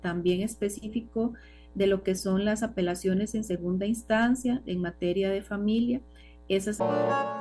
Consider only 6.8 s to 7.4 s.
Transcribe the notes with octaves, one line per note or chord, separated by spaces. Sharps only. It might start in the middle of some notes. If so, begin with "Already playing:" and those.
Already playing: A#2 F#3 A3
D4 D5
C#4 C#5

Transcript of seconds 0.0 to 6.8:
también específico de lo que son las apelaciones en segunda instancia en materia de familia. Esas